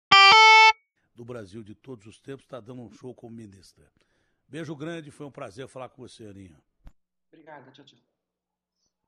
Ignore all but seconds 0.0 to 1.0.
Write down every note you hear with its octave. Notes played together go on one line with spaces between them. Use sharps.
G4
A4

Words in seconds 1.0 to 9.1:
do Brasil de todos os tempos, está dando um show como ministra. Beijo grande, foi um prazer falar com você, Aninha. Obrigada, tchau, tchau.